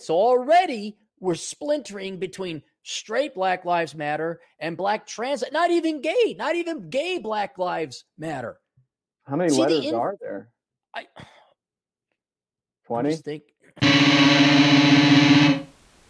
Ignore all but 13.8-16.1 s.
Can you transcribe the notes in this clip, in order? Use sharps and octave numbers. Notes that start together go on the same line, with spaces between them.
D3 C#4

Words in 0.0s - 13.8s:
So already we're splintering between straight Black Lives Matter and black trans, not even gay, not even gay Black Lives Matter. How many See, the letters in- are there? I, I'm just think,